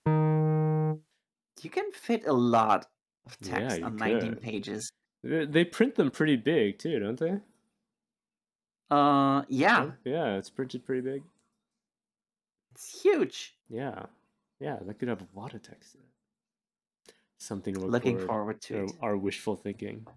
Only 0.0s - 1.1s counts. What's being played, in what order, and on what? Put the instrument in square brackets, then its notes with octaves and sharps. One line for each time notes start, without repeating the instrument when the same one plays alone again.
[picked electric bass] D#3